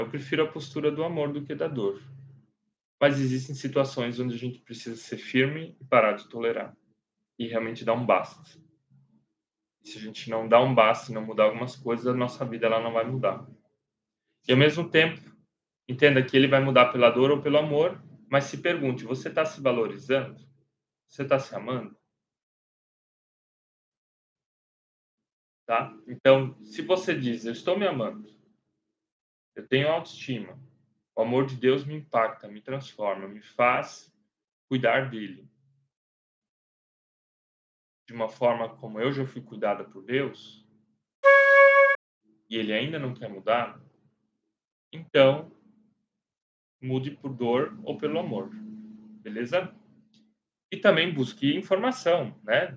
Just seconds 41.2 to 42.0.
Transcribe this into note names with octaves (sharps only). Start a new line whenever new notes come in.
C#5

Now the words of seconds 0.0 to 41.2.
Eu prefiro a postura do amor do que da dor. Mas existem situações onde a gente precisa ser firme e parar de tolerar. E realmente dar um basta. E se a gente não dá um basta e não mudar algumas coisas, a nossa vida ela não vai mudar. E ao mesmo tempo, entenda que ele vai mudar pela dor ou pelo amor, mas se pergunte: você está se valorizando? Você está se amando? Tá? Então, se você diz: eu estou me amando, eu tenho autoestima, o amor de Deus me impacta, me transforma, me faz cuidar dele de uma forma como eu já fui cuidada por Deus